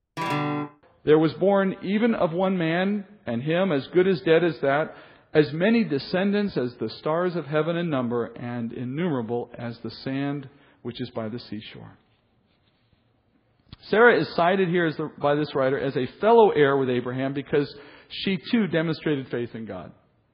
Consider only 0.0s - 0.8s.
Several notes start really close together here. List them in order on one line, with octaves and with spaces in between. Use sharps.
E3 G3 B2 D3